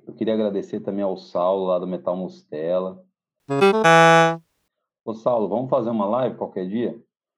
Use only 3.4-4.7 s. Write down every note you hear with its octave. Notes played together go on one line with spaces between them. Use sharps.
C#3
G3
A3
E3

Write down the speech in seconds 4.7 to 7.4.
Ô, Saulo, vamos fazer uma live qualquer dia?